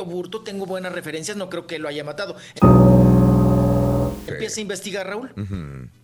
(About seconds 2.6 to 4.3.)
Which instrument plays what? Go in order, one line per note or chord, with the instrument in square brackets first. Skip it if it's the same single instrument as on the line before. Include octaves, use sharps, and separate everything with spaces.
[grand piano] E1 B1 F#3 D#6